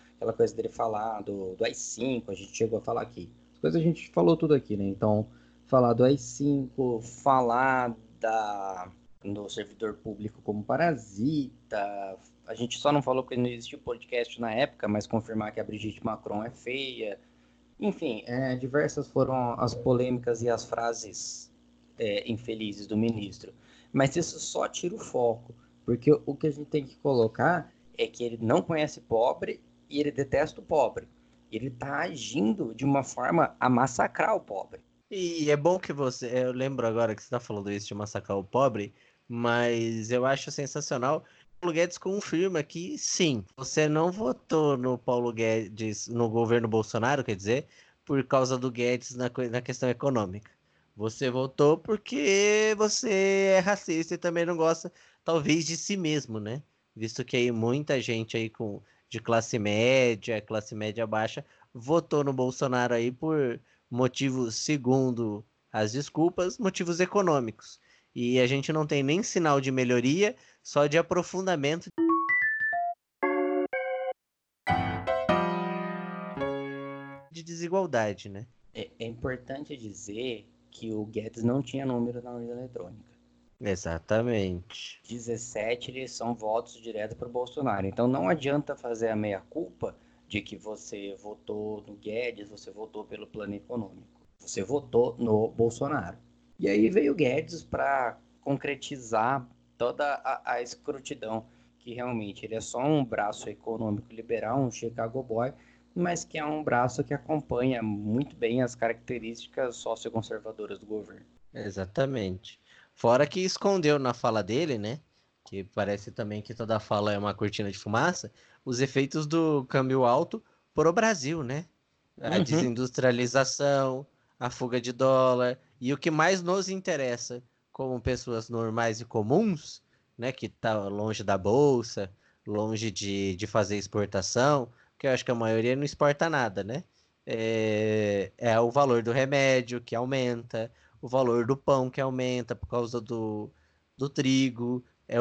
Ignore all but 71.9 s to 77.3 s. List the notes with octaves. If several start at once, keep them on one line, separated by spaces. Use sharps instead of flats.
E4
C#6
B6
A6
A6
F5
D4 F#4 C#5 F5
C5 F#5
G1 F2 A2 F#5 G5 B6
C5 E5 F#5
F3 G3 D#5 F#5 D6 G7
C#3 C#5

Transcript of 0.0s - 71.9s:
aquela coisa dele falar do, do AI-5, a gente chegou a falar aqui. As coisas a gente falou tudo aqui, né? Então, falar do AI-5, falar da, do servidor público como parasita, a gente só não falou porque não existia podcast na época, mas confirmar que a Brigitte Macron é feia, enfim, é, diversas foram as polêmicas e as frases é, infelizes do ministro. Mas isso só tira o foco, porque o que a gente tem que colocar é que ele não conhece pobre e ele detesta o pobre. Ele está agindo de uma forma a massacrar o pobre. E é bom que você. Eu lembro agora que você está falando isso de massacrar o pobre, mas eu acho sensacional Guedes confirma que sim, você não votou no Paulo Guedes, no governo Bolsonaro, quer dizer, por causa do Guedes na, na questão econômica. Você votou porque você é racista e também não gosta, talvez, de si mesmo, né? Visto que aí muita gente aí com de classe média, classe média baixa, votou no Bolsonaro aí por motivos, segundo as desculpas, motivos econômicos. E a gente não tem nem sinal de melhoria, só de aprofundamento